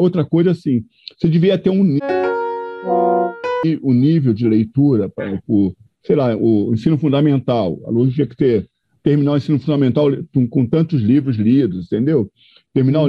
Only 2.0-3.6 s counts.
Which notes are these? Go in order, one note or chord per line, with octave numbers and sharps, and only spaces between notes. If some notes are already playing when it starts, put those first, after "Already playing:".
Already playing: C#4
F#4
A#4
F#3 B3 F4
B4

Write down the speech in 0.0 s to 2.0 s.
Outra coisa, assim, você devia ter um,